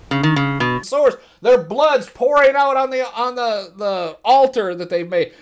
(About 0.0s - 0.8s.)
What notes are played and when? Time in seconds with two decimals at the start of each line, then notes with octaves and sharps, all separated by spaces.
0.11 C#3
0.23 D#3
0.36 C#3
0.60 B2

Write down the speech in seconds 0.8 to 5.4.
swords. Their blood's pouring out on the on the, the altar that they've made.